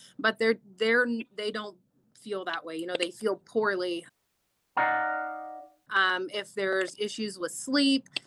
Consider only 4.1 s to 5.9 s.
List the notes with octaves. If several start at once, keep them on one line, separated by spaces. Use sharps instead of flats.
D#4 D5 D#5 F5 F#5 A#5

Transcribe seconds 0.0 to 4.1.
but they're they're they don't feel that way. You know, they feel poorly.